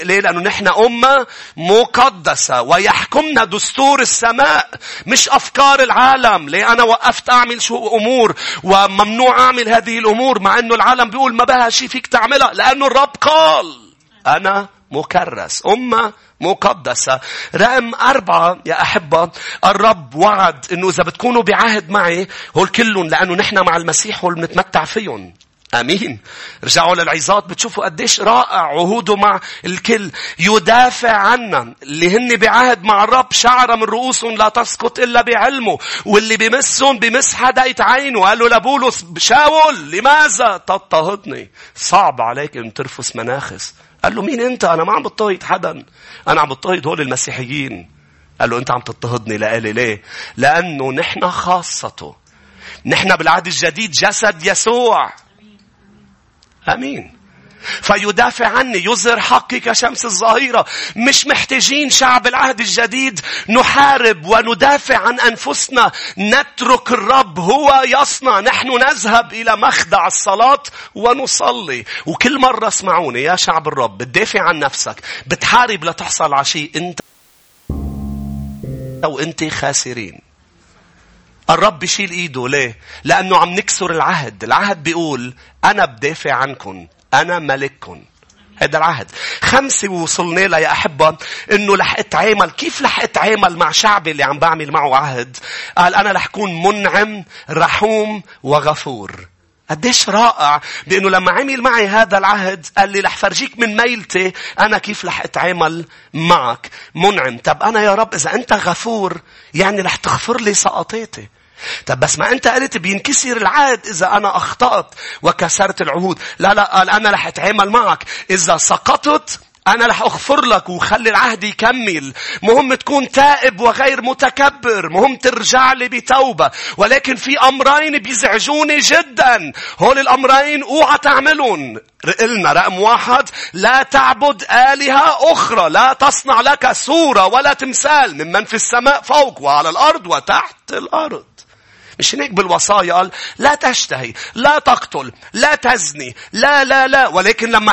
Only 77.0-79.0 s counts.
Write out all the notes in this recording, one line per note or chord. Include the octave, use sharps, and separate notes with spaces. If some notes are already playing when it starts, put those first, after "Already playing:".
C#2
C3